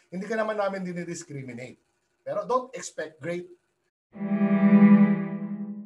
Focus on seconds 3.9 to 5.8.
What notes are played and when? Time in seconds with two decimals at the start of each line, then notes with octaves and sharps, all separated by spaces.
4.14 E3 G3 G#3